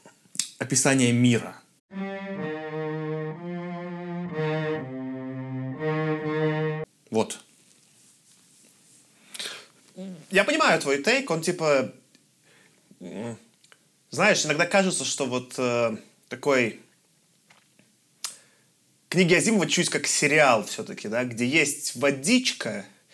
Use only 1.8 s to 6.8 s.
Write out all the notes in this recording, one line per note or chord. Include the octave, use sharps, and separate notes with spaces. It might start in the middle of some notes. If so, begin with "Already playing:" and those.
G3
D#3
F3
D#3
C3
D#3
D#3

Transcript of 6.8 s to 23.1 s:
Вот. Я понимаю твой тейк, он типа... Знаешь, иногда кажется, что вот э, такой... Книги Азимова чуть как сериал все-таки, да, где есть водичка,